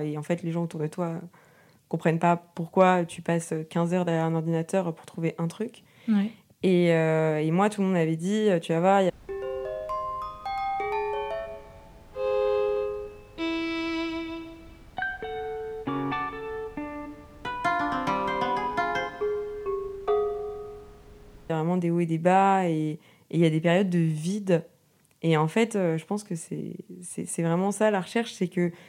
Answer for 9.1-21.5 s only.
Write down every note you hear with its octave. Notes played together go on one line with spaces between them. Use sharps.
G4
C5
D#5
C6
D#6
G5
D#6
G#4
A5
C#5
E5
G#4 C5
E4
F#5 G6
A4 F#5
C#3 C#4 F#4 A#4 D6
F#5 A5 D6
A4
D4
B4
F4
D4
C4
G3
C5
B3
G#4
F4
C5
G#4
G4
G#4 C5 F5 F#5 D#6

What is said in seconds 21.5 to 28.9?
a vraiment des hauts et des bas, et il y a des périodes de vide. Et en fait, euh, je pense que c'est vraiment ça, la recherche, c'est que